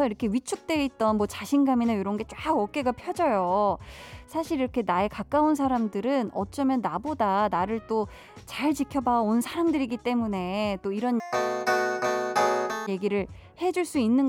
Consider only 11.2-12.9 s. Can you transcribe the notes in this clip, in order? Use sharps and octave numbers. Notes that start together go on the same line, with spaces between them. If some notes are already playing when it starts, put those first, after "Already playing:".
Already playing: F4
B2 A3
B2 A3 F#4
B2 A3
B2 F#3 A3 G#4
A3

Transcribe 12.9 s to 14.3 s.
얘기를 해줄 수 있는